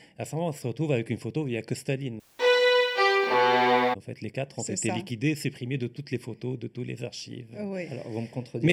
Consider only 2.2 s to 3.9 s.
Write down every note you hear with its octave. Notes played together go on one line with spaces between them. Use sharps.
B4
G4
B2